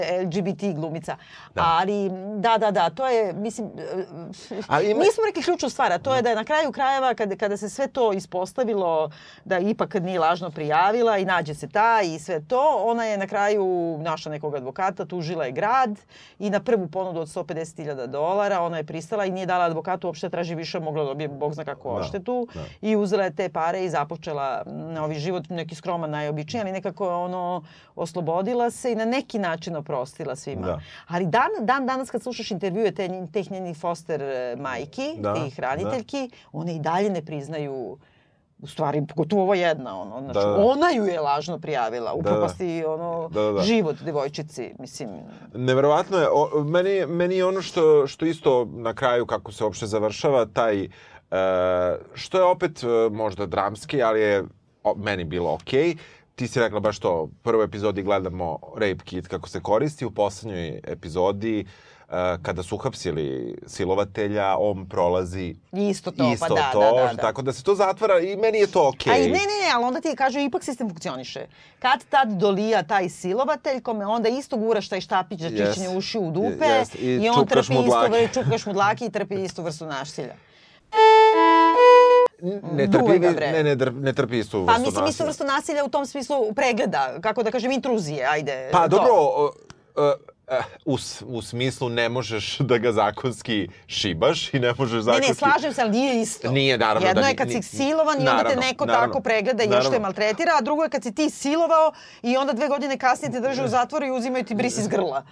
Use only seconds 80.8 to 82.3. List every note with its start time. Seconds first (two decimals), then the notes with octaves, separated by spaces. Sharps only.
80.94 A4
81.35 E4
81.76 B4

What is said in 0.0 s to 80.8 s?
LGBT glumica. Da. Ali, da, da, da, to je, mislim, Ali ima- nismo rekli ključnu stvar, a to je da je na kraju krajeva, kada, kada se sve to ispostavilo, da ipak nije lažno prijavila i nađe se ta i sve to, ona je na kraju našla nekog advokata, tužila je grad i na prvu ponudu od 150.000 dolara ona je pristala i nije dala advokatu uopšte da traži više, mogla da dobije bog zna kako Da, odštetu da. i uzela je te pare i započela novi život, neki skroman, najobičniji, ali nekako je ono oslobodila se i na neki način oprostila svima. Da. Ali dan, dan danas kad slušaš intervjue te, teh njenih foster e, majki, Da, tih hraniteljki, one i dalje ne priznaju u stvari, pogotovo ovo jedna, ono, znači, Da, da. ona ju je lažno prijavila, upropasti, ono, Da, da, da. život devojčici, mislim, Neverovatno je, o, meni, meni je ono što, što isto na kraju kako se uopšte završava taj, e, što je opet e, možda dramski, ali je o, meni bilo okej. Ti si rekla baš to, u prvoj epizodi gledamo rape kit kako se koristi, u poslednjoj epizodi e, kada su uhapsili silovatelja, on prolazi isto to, isto pa da, to, da, da, da. tako da se to zatvara i meni je to okej. A i ne, ne, ne, ali onda ti kažu ipak sistem funkcioniše. Kad tad dolija taj silovatelj, kome onda isto guraš taj štapić za Yes. čišćenje uši u dupe Yes. I i, on trpi mu isto, dlake. čukaš mu dlake i trpi istu vrstu nasilja.